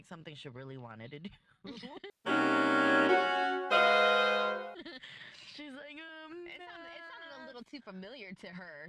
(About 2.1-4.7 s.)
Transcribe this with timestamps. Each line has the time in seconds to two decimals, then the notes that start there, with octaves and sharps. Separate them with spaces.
2.26 C3 F#3 G3 A#3 C#4 D#4
3.09 C#4 F#4
3.71 G#3 F#4 B4 C5 D#5 F5